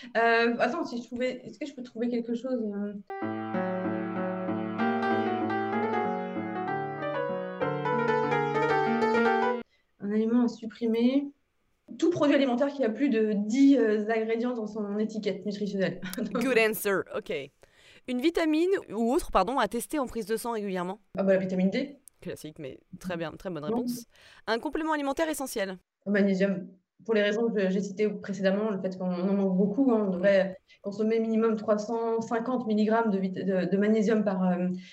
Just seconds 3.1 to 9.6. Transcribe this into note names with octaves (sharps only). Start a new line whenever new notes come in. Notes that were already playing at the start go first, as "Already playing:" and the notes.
Already playing: G4
A2
F#3
A2
F#3
A2
A#3 G4
G4
A2
F#4
A2
G4
A#3 G#4
A4
F#4 G#4
F#3
A2
F#4
D3 G4
D#4 D5
B4 C#5
F#3
D3 A#4 C5
A4 B4
A#3
A#4
A4 B4
D3
G#4 A#4
D#4 A4
A#4
G4 A4
A#3
A4
A#3 A#4
G4 A4
B4